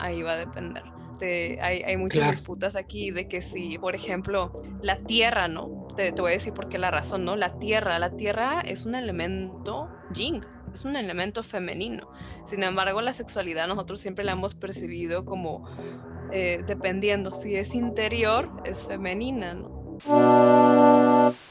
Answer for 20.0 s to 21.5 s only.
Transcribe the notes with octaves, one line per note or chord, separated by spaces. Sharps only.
B2 D4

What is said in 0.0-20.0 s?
Ahí va a depender. hay, muchas disputas aquí de que si, por ejemplo, la tierra, ¿no? Te, te, voy a decir por qué la razón, ¿no? La tierra, la tierra es un elemento yin, es un elemento femenino. Sin embargo, la sexualidad nosotros siempre la hemos percibido como eh, dependiendo si es interior, es femenina, ¿no?